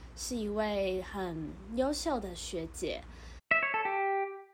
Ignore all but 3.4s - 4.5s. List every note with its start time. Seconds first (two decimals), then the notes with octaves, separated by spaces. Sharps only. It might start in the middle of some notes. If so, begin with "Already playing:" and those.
3.51 E5
3.63 C#5
3.74 A4
3.85 G4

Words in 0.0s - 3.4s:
是一位很优秀的学姐。